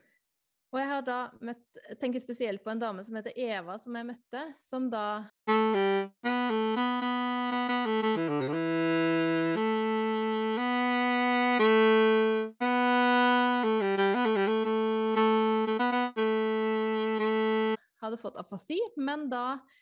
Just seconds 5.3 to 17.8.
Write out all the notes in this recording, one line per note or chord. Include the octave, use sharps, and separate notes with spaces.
A3
G3
B3
A3
B3
B3
B3
B3
A3
A3
E3
D3
C3
D3
E3
A3
B3
A3
B3
A3
G3
G3
B3
A3
G3
A3
A3
A3
A3
B3
B3
A3
A3